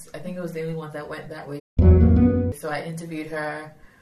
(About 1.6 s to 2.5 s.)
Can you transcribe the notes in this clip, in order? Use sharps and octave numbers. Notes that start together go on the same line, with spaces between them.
E2 F#3
A1 E2 A#3
F#2 B3